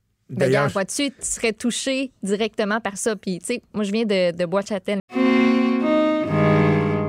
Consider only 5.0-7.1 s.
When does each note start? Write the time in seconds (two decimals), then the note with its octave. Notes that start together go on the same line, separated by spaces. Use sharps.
5.13 A#3 C4 F#4
5.82 D#4
6.25 G2 D#3 G#3